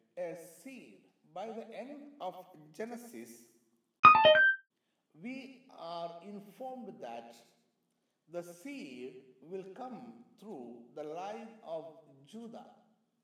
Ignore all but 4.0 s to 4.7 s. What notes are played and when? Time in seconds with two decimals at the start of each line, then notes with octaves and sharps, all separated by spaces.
4.05 D#6
4.15 A5
4.25 D#5
4.35 G6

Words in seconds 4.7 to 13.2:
we are informed that the seed will come through the line of Judah.